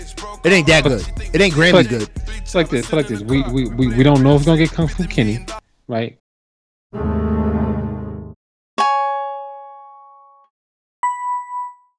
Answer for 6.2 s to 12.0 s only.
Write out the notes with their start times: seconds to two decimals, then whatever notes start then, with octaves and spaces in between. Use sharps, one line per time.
6.95 D#2 G#2 C3 D#3 G#3 A3
8.78 C#5 G#5
11.03 B5